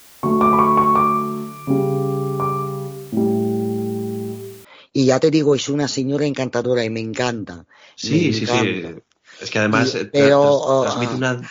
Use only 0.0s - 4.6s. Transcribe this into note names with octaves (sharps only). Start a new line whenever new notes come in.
D3 F#3 A3 C#6
D6
B5
C#6
C#6
D6
C#3 G3
D6
A2 G3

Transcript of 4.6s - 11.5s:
Y ya te digo, es una señora encantadora y me encanta. Sí, sí, sí. Es que además eh, pero, transmite ah,